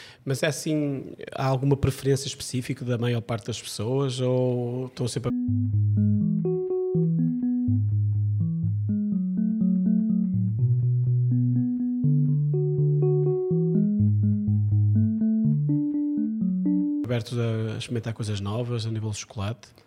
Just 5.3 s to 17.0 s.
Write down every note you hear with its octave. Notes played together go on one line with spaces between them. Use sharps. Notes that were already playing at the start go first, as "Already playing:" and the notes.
Already playing: B3
G#2
G#2
G#3
E3
F#4
F#4
E3
B3
B3
G#2
G#2
G#2
E3
G#2
G#3
F#3
A3
F#3
A3
F#3
A2
B2
B2
B2
B3
B3
B3
D3
D3
F#4
D3
F#4
F#4
E3
G#3
G#2
G#3
G#2
G#2
A3
A3
D3
D4
D4
A3
F#3
D4